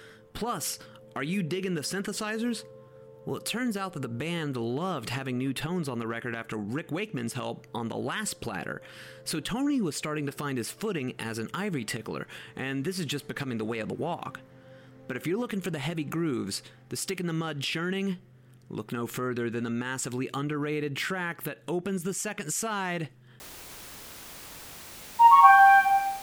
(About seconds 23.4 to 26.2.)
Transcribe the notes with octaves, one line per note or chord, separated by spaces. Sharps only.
A#5
C#6
G5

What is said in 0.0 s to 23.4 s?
Plus, are you digging the synthesizers? Well, it turns out that the band loved having new tones on the record after Rick Wakeman's help on the last platter. So Tony was starting to find his footing as an ivory tickler, and this is just becoming the way of the walk. But if you're looking for the heavy grooves, the stick in the mud churning, look no further than the massively underrated track that opens the second side